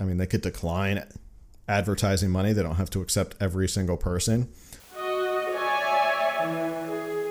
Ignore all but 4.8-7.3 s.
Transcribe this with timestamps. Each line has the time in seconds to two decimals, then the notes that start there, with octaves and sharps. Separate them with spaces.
4.92 F#4 D#5
5.54 C#5 D5 E5 G#5
6.39 E3
6.89 G#4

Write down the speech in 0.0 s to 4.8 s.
I mean, they could decline advertising money. They don't have to accept every single person.